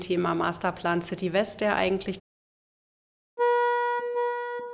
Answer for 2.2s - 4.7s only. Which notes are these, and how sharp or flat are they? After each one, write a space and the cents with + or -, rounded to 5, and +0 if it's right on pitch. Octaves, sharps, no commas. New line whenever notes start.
B4 -40
B4 -40